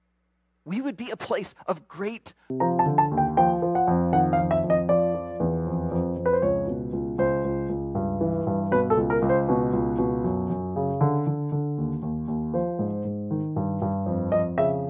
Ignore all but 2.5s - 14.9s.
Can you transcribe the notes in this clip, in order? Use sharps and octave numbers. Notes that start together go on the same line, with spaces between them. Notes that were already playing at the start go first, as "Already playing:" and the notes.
Already playing: C3
F3 A#5
A5
D3
A5
D#2
G5
F3 G5
F3
F#5
F2
D#3 F#5
F5
F2
E5
F2
D#5
F3 D5
F3
E2
F2
F2
F2
B4
C5
C#2 C#5
B2
C#2
C#2 C5
C#2
C#2
G2
E3
G2
B2 B4
A4
C#2
A#4
C#2
C5
B2
C#2
B2
F#2
F#2
C#3
D3
D3
D3
D#2
D#2
D#2
F3 C5
G#2
G#2
D#3
G2
G2
F2
F2 D#5
C#3 E5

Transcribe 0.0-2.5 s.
We would be a place of great